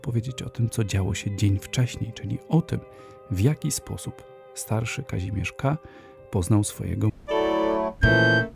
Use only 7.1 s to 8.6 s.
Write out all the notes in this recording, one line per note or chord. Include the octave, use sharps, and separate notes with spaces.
F#3 A3 E4 A4 D5
A#2 E3 F3 A3 A#3 C#4 G6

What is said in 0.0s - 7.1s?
powiedzieć o tym, co działo się dzień wcześniej, czyli o tym, w jaki sposób starszy Kazimierz K. poznał swojego